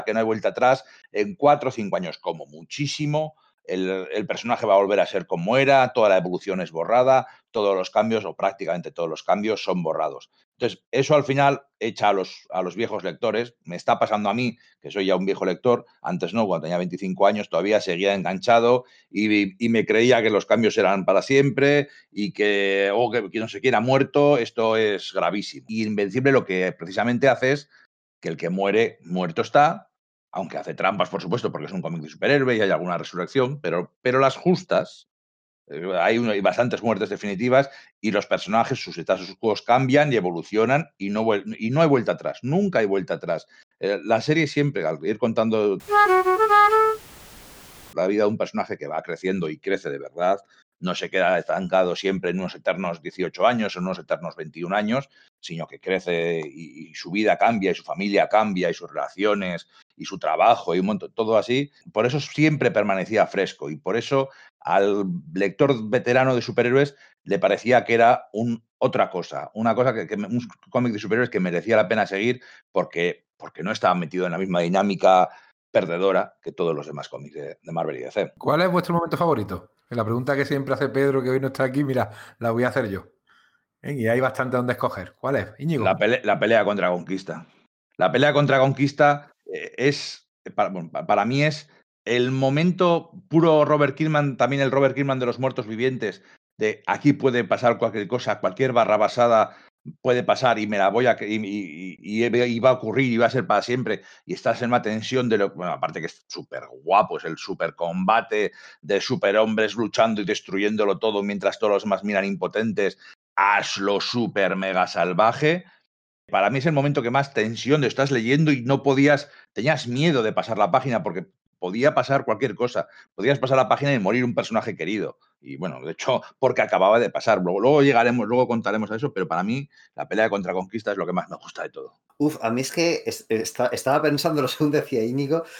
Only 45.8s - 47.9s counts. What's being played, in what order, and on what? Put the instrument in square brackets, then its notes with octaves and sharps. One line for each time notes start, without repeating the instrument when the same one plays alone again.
[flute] G#4
F#4
F#4
A4
G#4
A4